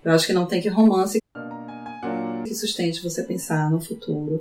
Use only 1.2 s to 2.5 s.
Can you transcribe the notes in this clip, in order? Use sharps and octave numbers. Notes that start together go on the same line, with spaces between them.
B2 A#3 D4 F6
A#5
G#5
G#5
A#2 F#3 A#3 D4 F#5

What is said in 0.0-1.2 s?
Eu acho que não tem que romance